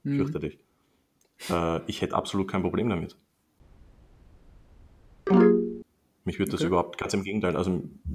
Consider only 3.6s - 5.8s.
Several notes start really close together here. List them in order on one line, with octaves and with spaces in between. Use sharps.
G4 F#3 A#3 F4 G#4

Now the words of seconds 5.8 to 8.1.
Mich würde das okay. überhaupt, ganz im Gegenteil, also